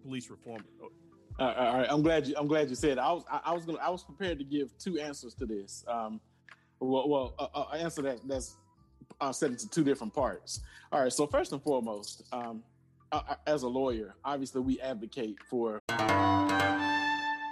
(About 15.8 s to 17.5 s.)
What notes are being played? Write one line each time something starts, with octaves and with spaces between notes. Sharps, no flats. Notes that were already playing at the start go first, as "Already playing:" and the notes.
A#2
A2
G2
F#5
G2 G5
G2
A5